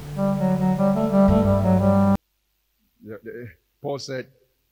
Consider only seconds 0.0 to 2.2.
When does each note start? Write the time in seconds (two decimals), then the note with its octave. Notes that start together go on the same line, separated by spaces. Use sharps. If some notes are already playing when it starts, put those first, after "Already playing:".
Already playing: D3
0.15 G3
0.38 F#3
0.61 F#3
0.78 G3
0.95 A3
1.12 G3
1.28 G2 A3
1.46 G3
1.63 F#3
1.80 G3